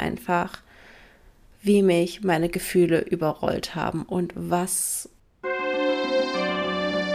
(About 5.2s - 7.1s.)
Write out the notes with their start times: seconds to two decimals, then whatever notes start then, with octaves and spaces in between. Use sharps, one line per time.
5.43 F#4 C5
5.59 D4
5.73 D4
5.88 E4
6.04 C4
6.19 C4
6.34 F#3 D5
6.48 E2
6.63 F#3
6.79 D4
6.93 F#3